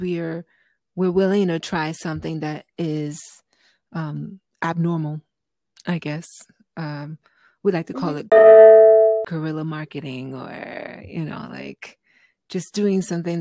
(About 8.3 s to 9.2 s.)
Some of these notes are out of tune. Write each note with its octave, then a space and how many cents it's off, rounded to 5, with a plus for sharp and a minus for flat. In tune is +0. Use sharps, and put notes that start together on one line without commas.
A4 +0 E5 +0